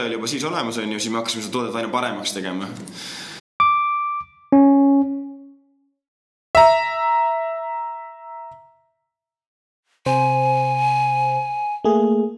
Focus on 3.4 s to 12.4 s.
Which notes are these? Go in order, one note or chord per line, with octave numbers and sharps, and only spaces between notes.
D6
C#4
E5 A#5
C3 C5 G#5
A3 A#3 G#4